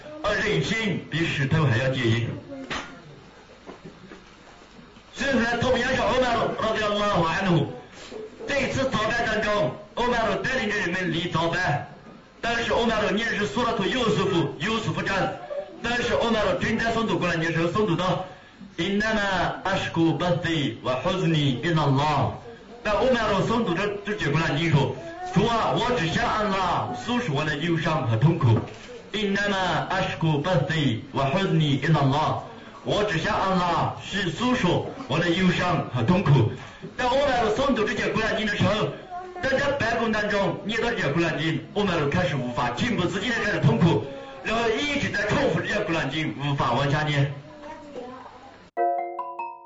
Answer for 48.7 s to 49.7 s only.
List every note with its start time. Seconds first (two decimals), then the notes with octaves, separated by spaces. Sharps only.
48.77 F4 A#4 C#5 F5
48.98 F#5
49.19 B5
49.39 A#5